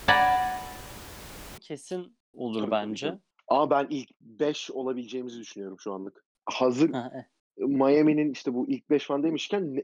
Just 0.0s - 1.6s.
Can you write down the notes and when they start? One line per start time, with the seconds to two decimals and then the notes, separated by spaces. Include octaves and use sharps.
0.08 D5 F#5 G#5 A#5 B5